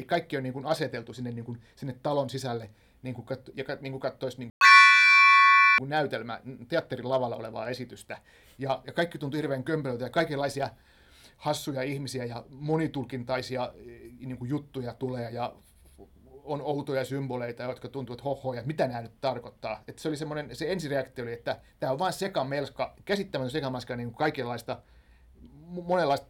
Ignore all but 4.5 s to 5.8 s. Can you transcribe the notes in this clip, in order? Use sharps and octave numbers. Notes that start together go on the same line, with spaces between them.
C#6 F#6 G6 A6 B6 D7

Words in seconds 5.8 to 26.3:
kuin näytelmä, teatterin lavalla olevaa esitystä, ja, ja kaikki tuntuu hirveän kömpelöltä, ja kaikenlaisia hassuja ihmisiä ja monitulkintaisia niin kuin juttuja tulee, ja on outoja symboleita, jotka tuntuu, että hohoja, mitä nämä nyt tarkoittaa. Että se oli semmoinen, se ensireaktio oli, että tämä on vain sekamelska, käsittämätön sekamelska niin kuin kaikenlaista, monenlaista